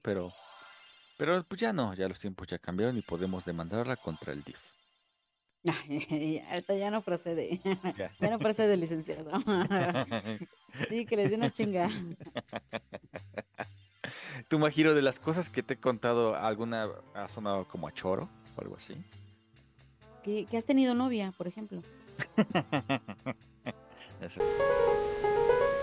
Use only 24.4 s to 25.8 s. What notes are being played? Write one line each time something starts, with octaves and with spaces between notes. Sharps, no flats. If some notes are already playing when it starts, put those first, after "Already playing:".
Already playing: G#4 A#4
C#5
B4
A#4
G#4
G#4
A#4
B4
C#5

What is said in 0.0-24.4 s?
pero, pero pues ya no, ya los tiempos ya cambiaron y podemos demandarla contra el DIF. Ahorita ya no procede, Ya. ya no procede, licenciado. Sí, que les una chinga. Tú, Majiro, de las cosas que te he contado, ¿alguna ha sonado como a choro o algo así? ¿Que, que has tenido novia, por ejemplo? Ese